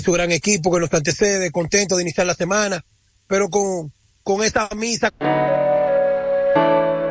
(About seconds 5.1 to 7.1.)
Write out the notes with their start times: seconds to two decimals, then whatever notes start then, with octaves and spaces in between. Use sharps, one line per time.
5.21 D3 F#3 B3 D#4 D#5
5.48 C#5
5.55 D5
5.88 C#5
6.55 E3 A3 D4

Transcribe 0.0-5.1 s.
su gran equipo que nos antecede. Contento de iniciar la semana, pero con, con esta misa